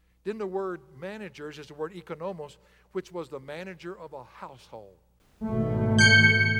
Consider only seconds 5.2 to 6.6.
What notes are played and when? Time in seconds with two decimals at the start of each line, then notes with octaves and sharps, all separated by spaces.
5.44 G#1 B2 A3
5.99 G6 C#7